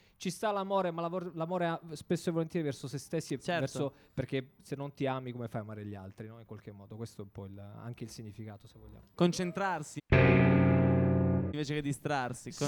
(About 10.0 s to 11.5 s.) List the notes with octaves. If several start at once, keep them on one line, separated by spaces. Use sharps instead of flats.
F#2 C3